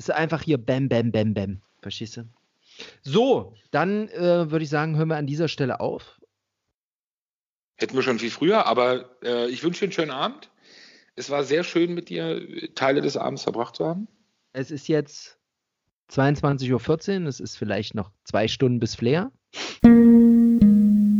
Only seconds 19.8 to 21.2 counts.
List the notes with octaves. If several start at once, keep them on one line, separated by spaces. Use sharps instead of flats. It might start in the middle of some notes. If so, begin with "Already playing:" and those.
A#3
G#3